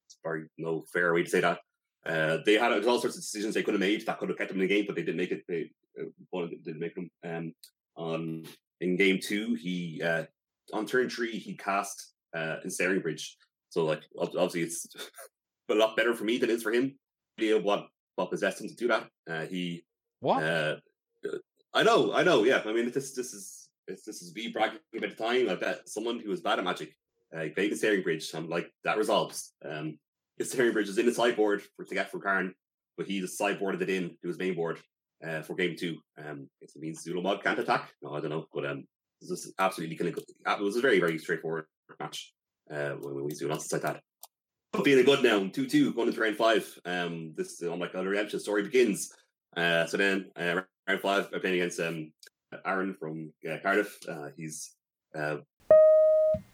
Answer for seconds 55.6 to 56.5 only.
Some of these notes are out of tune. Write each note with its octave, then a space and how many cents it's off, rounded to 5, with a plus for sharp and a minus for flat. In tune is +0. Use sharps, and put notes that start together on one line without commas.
D#5 +5